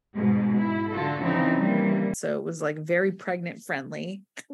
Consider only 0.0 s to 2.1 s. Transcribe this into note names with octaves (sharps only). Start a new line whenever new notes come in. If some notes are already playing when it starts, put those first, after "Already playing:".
G#2 B2 G#3
E4
D3 F4 F#4 A4
C#3 E3 F3 C4 D#4
E3 G3 A#3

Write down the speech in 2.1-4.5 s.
So it was like very pregnant friendly,